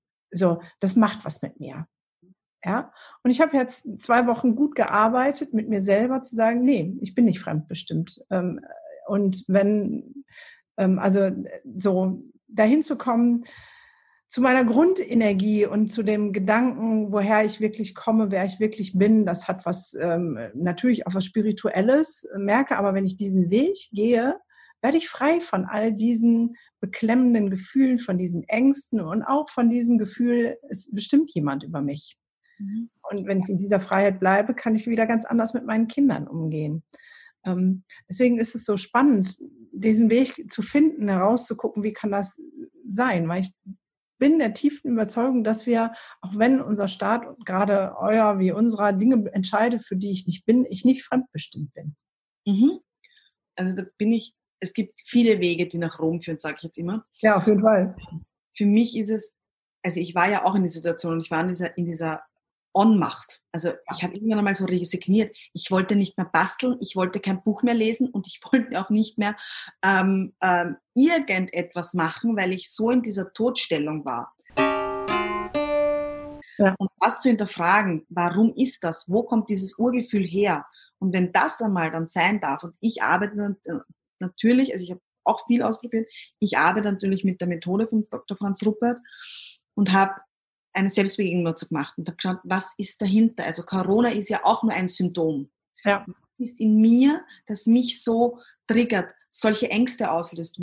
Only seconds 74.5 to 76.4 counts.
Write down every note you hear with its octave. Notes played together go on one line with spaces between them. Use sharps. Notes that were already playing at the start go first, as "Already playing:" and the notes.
C#4 G4 D#5 A5
G#3 F4 F#4
D4